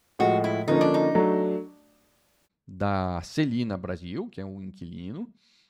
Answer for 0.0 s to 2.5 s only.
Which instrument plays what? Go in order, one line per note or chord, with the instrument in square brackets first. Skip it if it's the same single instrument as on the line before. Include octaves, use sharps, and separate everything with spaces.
[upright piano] A2 F3 G#3 [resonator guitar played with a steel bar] F#4
[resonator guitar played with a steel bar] E4
[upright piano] D3 F3 A#3 C#4 [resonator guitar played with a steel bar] D#4
[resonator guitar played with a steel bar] D4
D#4
[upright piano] F#3 A3 D4